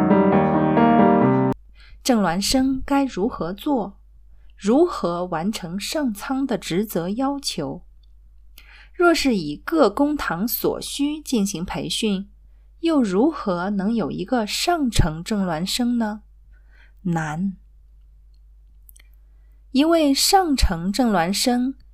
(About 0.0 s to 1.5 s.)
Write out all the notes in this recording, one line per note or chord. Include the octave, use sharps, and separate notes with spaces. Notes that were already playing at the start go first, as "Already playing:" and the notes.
Already playing: F#2 D#3
G3
D#2
D#3
A#3
G3
C3